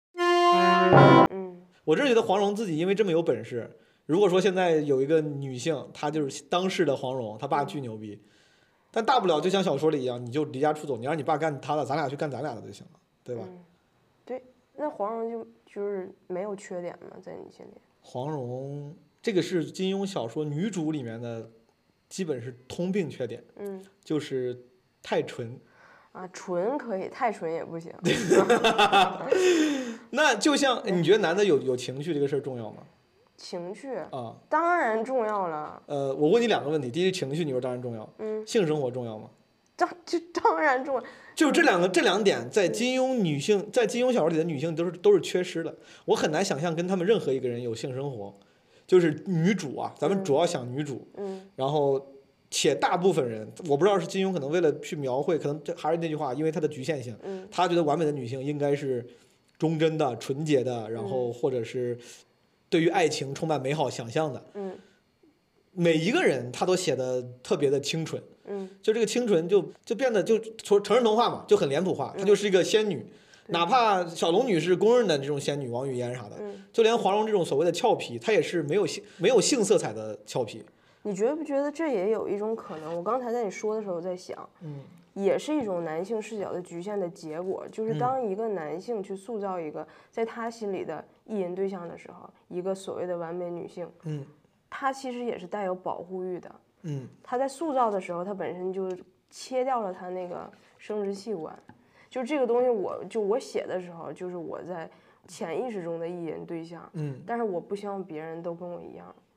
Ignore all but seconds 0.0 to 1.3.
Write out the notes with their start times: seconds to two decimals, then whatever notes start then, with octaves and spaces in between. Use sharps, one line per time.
0.17 F4 C6
0.52 F#3
0.93 A1 C#3 C4 E4 F4